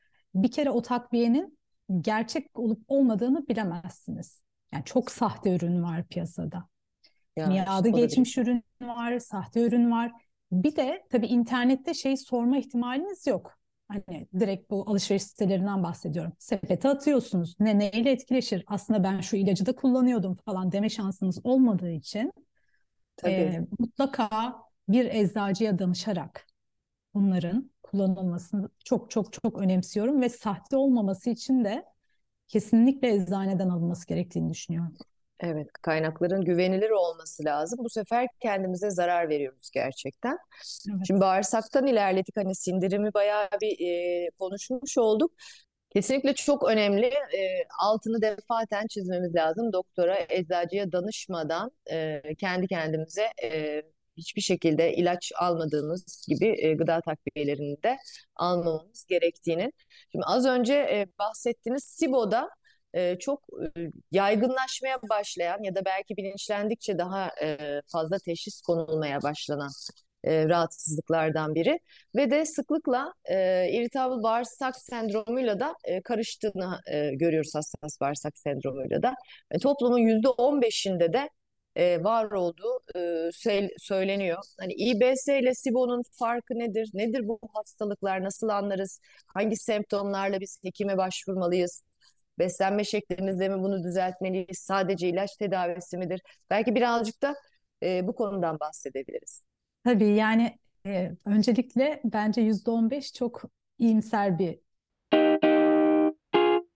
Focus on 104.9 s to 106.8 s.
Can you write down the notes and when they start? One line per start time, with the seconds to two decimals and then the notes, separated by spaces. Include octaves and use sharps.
105.13 D#4 G4
105.43 D#4 G4
106.34 F4 G#4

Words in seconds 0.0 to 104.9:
bir kere o takviyenin gerçek olup olmadığını bilemezsiniz. Yani çok sahte ürün var piyasada. Ya Miadı geçmiş ürün var, sahte ürün var. Bir de tabii internette şey sorma ihtimaliniz yok. Hani direkt bu alışveriş sitelerinden bahsediyorum. Sepete atıyorsunuz. Ne neyle etkileşir? Aslında ben şu ilacı da kullanıyordum falan deme şansınız olmadığı için Tabii. e, mutlaka bir eczacıya danışarak bunların kullanılmasını çok çok çok önemsiyorum ve sahte olmaması için de kesinlikle eczaneden alınması gerektiğini düşünüyorum. Evet, kaynakların güvenilir olması lazım. Bu sefer kendimize zarar veriyoruz gerçekten. Evet. Şimdi bağırsaktan ilerledik hani sindirimi bayağı bir e, konuşmuş olduk. Kesinlikle çok önemli. E, altını defaten çizmemiz lazım. Doktora, eczacıya danışmadan e, kendi kendimize e, hiçbir şekilde ilaç almadığımız gibi e, gıda takviyelerini de almamamız gerektiğinin. Şimdi az önce e, bahsettiğiniz SIBO'da e, çok e, yaygınlaşmaya başlayan ya da belki bilinçlendikçe daha e, fazla teşhis konulmaya başlanan rahatsızlıklardan biri ve de sıklıkla e, irritable bağırsak sendromuyla da e, karıştığını e, görüyoruz hassas bağırsak sendromuyla da. E, toplumun %15'inde de e, var olduğu e, söyle- söyleniyor. Hani İBS ile SIBO'nun farkı nedir? Nedir bu hastalıklar? Nasıl anlarız? Hangi semptomlarla biz hekime başvurmalıyız? Beslenme şeklimizde mi bunu düzeltmeliyiz? Sadece ilaç tedavisi midir? Belki birazcık da e, bu konudan bahsedebiliriz. Tabii yani e, öncelikle bence %15 çok iyimser bir